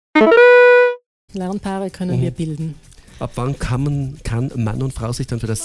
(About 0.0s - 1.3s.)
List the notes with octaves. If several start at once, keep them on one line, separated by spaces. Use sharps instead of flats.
D#4
A3
E4
A#4
B4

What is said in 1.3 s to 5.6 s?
Lernpaare können mhm. wir bilden. Ab wann kann, man, kann Mann und Frau sich dann für das